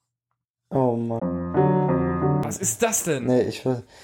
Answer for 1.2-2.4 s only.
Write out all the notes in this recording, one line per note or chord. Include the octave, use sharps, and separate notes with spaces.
F2
D3 F#3
F2
D3 F#3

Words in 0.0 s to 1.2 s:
Oh Mann.